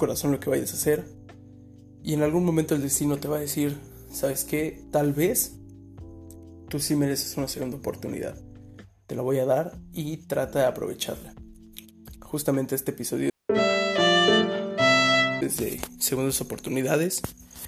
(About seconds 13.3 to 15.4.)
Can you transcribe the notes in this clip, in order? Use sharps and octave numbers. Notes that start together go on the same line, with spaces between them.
A3
G3 E5
F3 D5
A3
G3
C3 E5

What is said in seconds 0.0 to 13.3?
corazón lo que vayas a hacer y en algún momento el destino te va a decir, ¿sabes qué? Tal vez tú sí mereces una segunda oportunidad. Te la voy a dar y trata de aprovecharla. Justamente este episodio